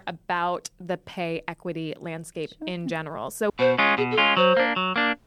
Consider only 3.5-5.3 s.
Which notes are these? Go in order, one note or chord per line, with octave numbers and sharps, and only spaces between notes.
B2 C5
G#3 C#4 F4
B2 G#4
A4
G#3 C#4 F4
F#3 C5
A#3 D4
F#3
A#3 D4